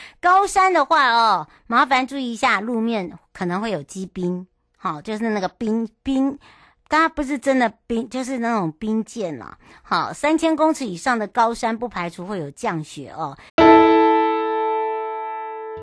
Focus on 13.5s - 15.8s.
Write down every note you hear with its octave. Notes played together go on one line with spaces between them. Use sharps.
E4 A4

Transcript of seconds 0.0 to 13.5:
高山的话哦，麻烦注意一下，路面可能会有积冰。好，就是那个冰冰。它不是真的冰，就是那种冰剑啦。好，三千公尺以上的高山不排除会有降雪哦。